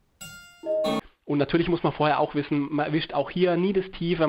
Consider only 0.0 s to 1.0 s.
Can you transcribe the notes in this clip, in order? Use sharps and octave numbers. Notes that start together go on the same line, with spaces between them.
F5
E4 G#4 D#5
F#2 D#3 A3 G5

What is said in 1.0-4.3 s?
Und natürlich muss man vorher auch wissen, man erwischt auch hier nie das Tief, wenn